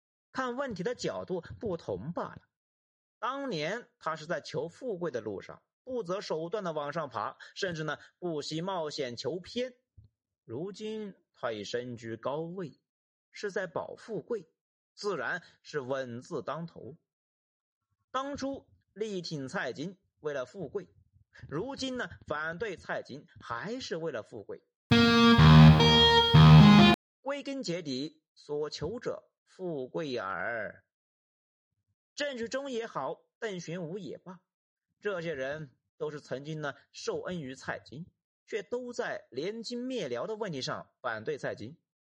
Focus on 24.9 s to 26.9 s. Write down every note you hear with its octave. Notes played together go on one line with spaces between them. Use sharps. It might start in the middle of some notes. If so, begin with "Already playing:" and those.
A#3
D#2
A#4
D#2
G#3
F4